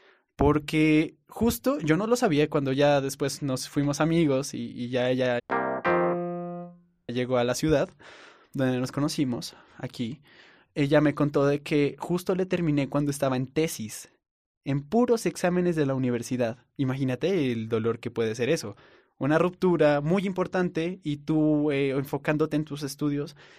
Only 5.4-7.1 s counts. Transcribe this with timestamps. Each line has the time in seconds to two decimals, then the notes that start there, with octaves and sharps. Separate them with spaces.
5.50 C2 C3 G3 A#3
5.85 F2 D#3 F3 C4 G4